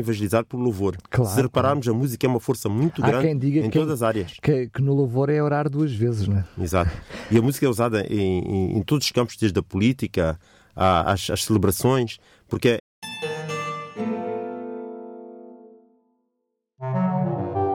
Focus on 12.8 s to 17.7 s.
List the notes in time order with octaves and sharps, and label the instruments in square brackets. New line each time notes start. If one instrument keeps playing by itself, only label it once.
[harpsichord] A5
D#3
D4
[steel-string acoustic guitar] A3 B3 F4 A4 A#4
[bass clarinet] C3
F#3
D3
A#2
G2
G4